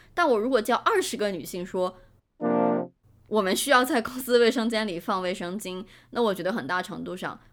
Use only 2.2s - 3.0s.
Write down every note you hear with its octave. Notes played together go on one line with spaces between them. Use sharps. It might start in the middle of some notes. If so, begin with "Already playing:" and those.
C3 F3 A#3 D4